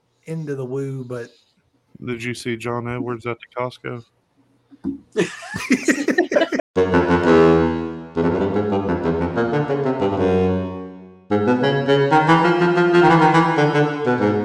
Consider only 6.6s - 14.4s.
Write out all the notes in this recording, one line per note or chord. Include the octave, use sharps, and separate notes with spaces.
F#2
F2
F2
E2
E2
F2
F#2
G2
G#2
G2
F2
E2
F2
A#2
D3
C#3
C3
G2
G2
F#2
G#2
B2
C#3
C#3
D#3
E3
F3
F3
F3
F3
D#3
E3
D#3
E3
D3
D3
B2
G#2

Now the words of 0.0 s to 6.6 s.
into the woo but Did you see John Edwards at the Costco?